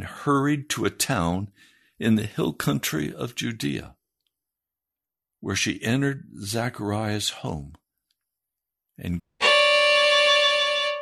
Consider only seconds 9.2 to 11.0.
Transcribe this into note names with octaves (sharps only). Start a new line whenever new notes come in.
C#5 D5